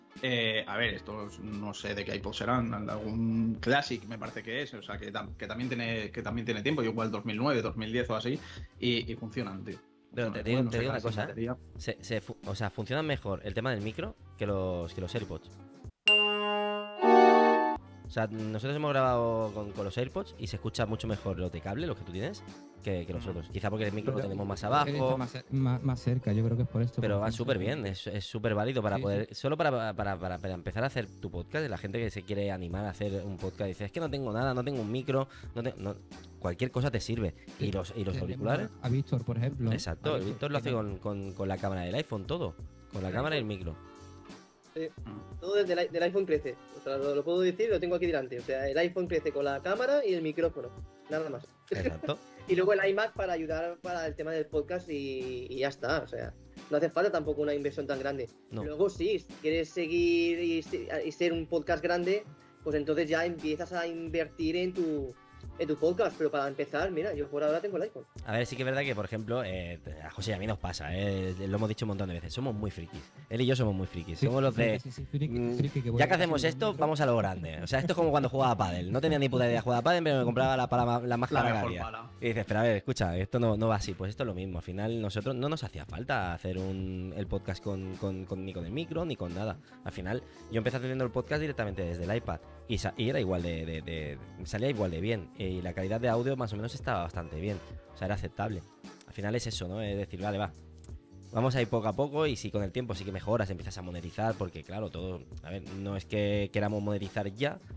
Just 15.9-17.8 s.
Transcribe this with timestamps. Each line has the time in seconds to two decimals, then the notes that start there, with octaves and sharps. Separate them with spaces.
16.08 G#3 F7
17.02 A#3 D#4 F#4 G4 A5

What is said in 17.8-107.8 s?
O sea, nosotros hemos grabado con, con los AirPods y se escucha mucho mejor los de cable, los que tú tienes, que, que los otros. Quizá porque el micro lo tenemos más abajo, Más, más- más cerca, yo creo que es por esto. pero porque va no súper bien, es súper válido para Sí, poder, solo para, para, para, para empezar a hacer tu podcast, la gente que se quiere animar a hacer un podcast, dice, es que no tengo nada, no tengo un micro, no te- no- cualquier cosa te sirve. Y los, y los auriculares, A Víctor, por ejemplo. exacto, el Víctor lo hace con, con, con la cámara del iPhone, todo, con la cámara y el micro. Todo desde el, del iPhone 13. O sea, lo, lo puedo decir, lo tengo aquí delante. O sea, el iPhone 13 con la cámara y el micrófono. Nada más. Exacto. Y luego el iMac para ayudar para el tema del podcast y, y ya está. O sea, no hace falta tampoco una inversión tan grande. No. Luego sí, si quieres seguir y, se- y ser un podcast grande, pues entonces ya empiezas a invertir en tu, en tu podcast. Pero para empezar, mira, yo por ahora tengo el iPhone. A ver, sí que es verdad que, por ejemplo, eh, a José y a mí nos pasa, eh, lo hemos dicho un montón de veces, somos muy frikis. Él y yo somos muy frikis. Sí, somos los sí, de. sí, sí, friki, mm, friki, que voy ya que hacemos esto, vamos a lo grande. O sea, esto es como cuando jugaba a pádel. No tenía ni puta idea de jugar a pádel, pero me compraba la pala la más La cara. Y dices, pero a ver, escucha, esto no, no va así. Pues esto es lo mismo. Al final, nosotros no nos hacía falta hacer un, el podcast con, con- con- ni con el micro ni con nada. Al final, yo empecé haciendo el podcast directamente desde el iPad y, era igual de, salía igual de bien. Y la calidad de audio más o menos estaba bastante bien. O sea, era aceptable. Al final es eso, ¿no? Es decir, vale, va. Vamos a ir poco a poco y si con el tiempo sí que mejoras, empiezas a monetizar, porque claro, todo, a ver, no es que queramos monetizar ya,